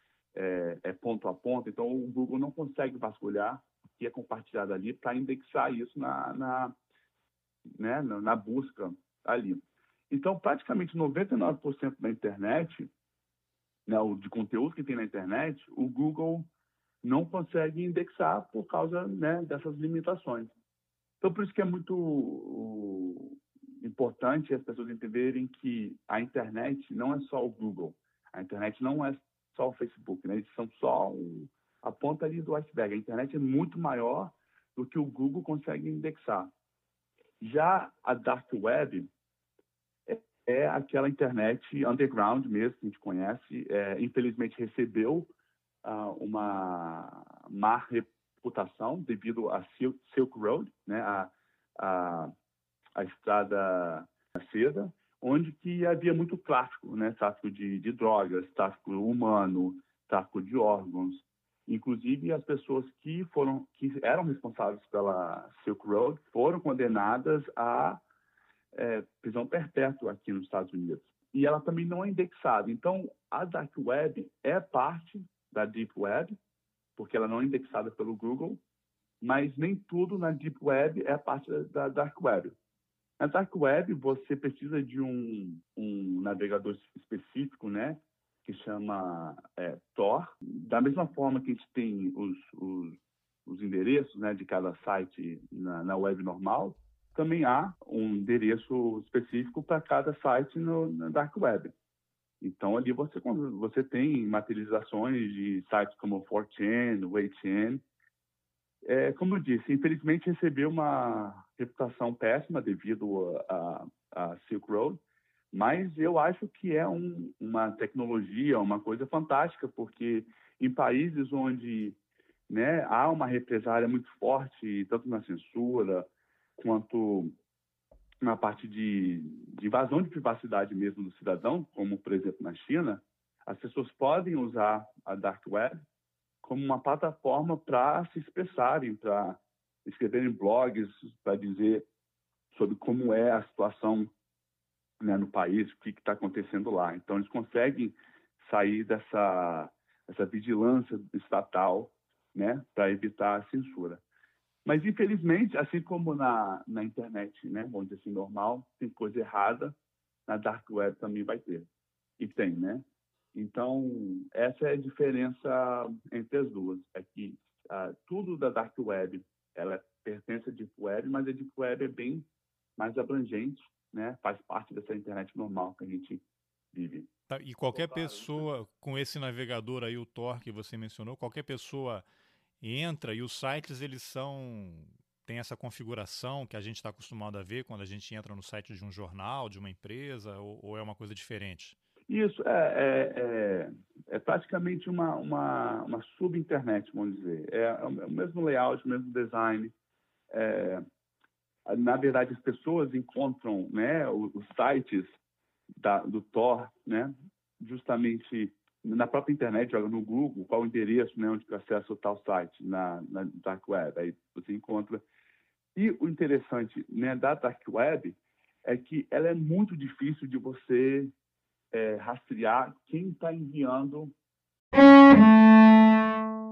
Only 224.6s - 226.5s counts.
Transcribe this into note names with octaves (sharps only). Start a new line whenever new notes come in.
C#4
A3